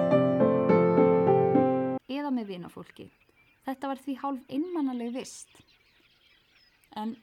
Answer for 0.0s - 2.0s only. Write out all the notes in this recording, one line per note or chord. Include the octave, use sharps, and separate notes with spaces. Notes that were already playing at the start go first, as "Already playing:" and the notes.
Already playing: F3 C4 D5 E5
C3 D5
A3 C5
F3 A4
C4 A4
C3 G4
C4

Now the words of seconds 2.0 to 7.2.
eða með vinafólki. Þetta var því hálf einmannaleg vist. En